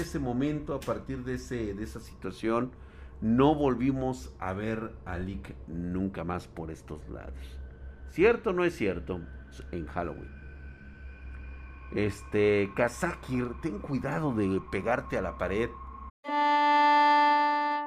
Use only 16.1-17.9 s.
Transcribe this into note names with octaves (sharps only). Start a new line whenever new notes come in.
D4